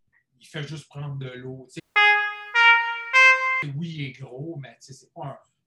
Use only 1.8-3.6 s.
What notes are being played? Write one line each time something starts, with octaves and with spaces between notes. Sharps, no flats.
G#4
A#4
C5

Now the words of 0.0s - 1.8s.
il fait juste prendre de l'eau.